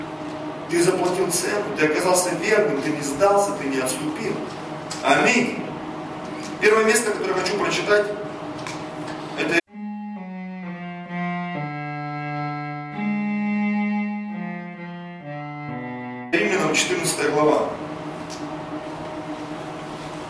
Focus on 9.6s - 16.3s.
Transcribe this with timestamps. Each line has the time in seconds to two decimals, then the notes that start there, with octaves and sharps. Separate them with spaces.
9.71 G#3
10.16 F#3
10.63 F3
11.08 F3
11.55 D3
12.93 G#3
14.31 F3
14.77 F3
15.23 D3
15.68 B2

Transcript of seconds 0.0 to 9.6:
Ты заплатил цену, ты оказался верным, ты не сдался, ты не отступил. Аминь. Первое место, которое хочу прочитать, это